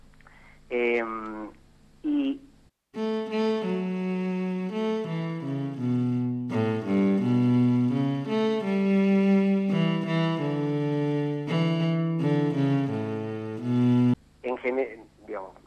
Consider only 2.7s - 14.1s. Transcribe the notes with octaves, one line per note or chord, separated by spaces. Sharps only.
A3
A3
F#3
A3
E3
C#3
B2
A2
G2
B2
C#3
A3
G3
E3
E3
D3
E3
D3
C#3
A2
B2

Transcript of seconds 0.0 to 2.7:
Eh, y